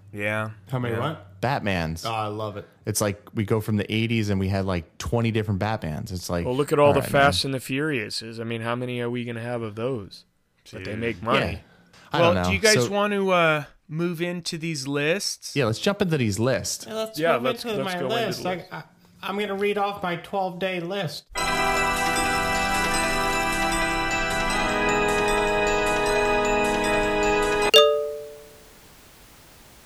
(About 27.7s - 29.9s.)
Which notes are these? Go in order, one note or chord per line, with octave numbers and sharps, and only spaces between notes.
A4 D5 D#6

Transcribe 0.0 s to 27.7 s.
yeah. How many yeah. what? Batmans. Oh, I love it. It's like we go from the '80s and we had like 20 different Batmans. It's like, Well, look at all, the right, Fast and the Furiouses. I mean, how many are we gonna have of those? But they make money. Yeah. I well, don't know. do you guys So- want to uh, move into these lists? Yeah, let's jump into these lists. Yeah, let's Yeah, move let's- into let's my go into list. the Like, I, I'm going to read off my 12 day list.